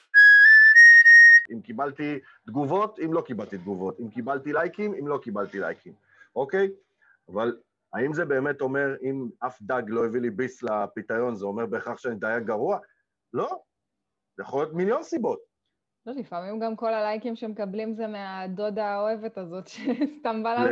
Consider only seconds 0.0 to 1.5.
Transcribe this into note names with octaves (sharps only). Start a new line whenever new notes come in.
G#6
A6
A#6
A#6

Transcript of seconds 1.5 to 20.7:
אם קיבלתי תגובות, אם לא קיבלתי תגובות? אם קיבלתי לייקים, אם לא קיבלתי לייקים, אוקיי? אבל האם זה באמת אומר, אם אף דג לא הביא לי ביס לפיתיון, זה אומר בהכרח שאני דייג גרוע? לא, זה יכול להיות מיליון סיבות. לא, לפעמים גם כל הלייקים שמקבלים זה מהדודה האוהבת הזאת, שסתם בא לה...